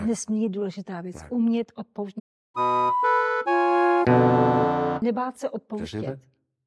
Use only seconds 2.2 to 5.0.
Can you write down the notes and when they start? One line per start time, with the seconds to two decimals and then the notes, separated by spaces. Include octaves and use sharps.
2.56 B2 B5 D#6
3.03 A4 B4
3.47 F4 C#5 G#5
4.07 F2 B2 D3 A5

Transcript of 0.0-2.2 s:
nesmírně důležitá věc. Tak. Umět odpouštět.